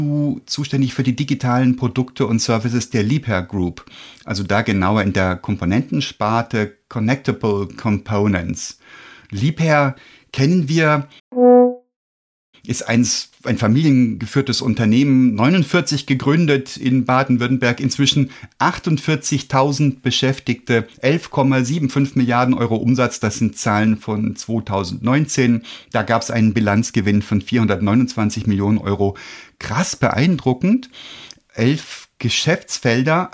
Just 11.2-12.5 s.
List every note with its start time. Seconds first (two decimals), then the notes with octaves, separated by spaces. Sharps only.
11.35 B3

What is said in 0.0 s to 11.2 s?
du zuständig für die digitalen Produkte und Services der Liebherr Group. Also da genauer in der Komponentensparte Connectable Components. Liebherr kennen wir,